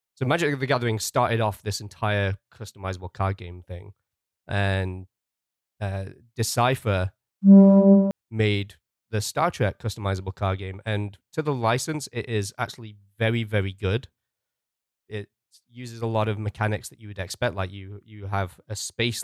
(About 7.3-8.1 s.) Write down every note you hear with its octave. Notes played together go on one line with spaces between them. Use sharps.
G3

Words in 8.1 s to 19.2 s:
made the Star Trek customizable card game. And to the license, it is actually very, very good. Uses a lot of mechanics that you would expect, like you you have a space